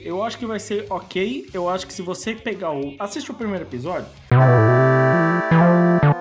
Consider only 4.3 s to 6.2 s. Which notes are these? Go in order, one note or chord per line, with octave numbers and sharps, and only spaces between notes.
B2
C3 A3 E4 G4 D5
B2
A2
B2
C3
F3
E3
F3
E3
F3
D3 F3 B3 F4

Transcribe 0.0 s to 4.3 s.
Eu acho que vai ser ok. Eu acho que se você pegar o. Assiste o primeiro episódio.